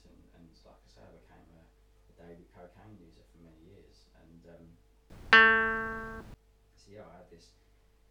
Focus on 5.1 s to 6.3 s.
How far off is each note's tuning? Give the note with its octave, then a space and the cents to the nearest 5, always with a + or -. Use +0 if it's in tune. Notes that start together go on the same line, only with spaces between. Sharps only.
A3 +20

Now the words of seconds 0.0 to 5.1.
And, and like I say, I became a, a daily cocaine user for many years. And um,